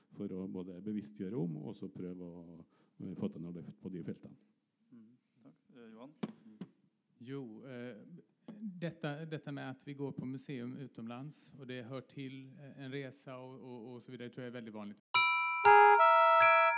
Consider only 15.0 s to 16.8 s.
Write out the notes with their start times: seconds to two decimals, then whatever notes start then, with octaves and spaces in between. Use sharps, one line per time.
15.14 B5 E6 D7
15.65 G#4 A#5 F6
15.99 E5
16.40 G#6 D7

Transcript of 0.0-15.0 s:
for å både bevisstgjøre om og også prøve å få til noe løft på de feltene. Mm, takk. Eh, Johan? Jo, eh, dette, detta med at vi går på museum utomlands og det hører til en resa og, og, og så videre, tror jeg er veldig vanlig.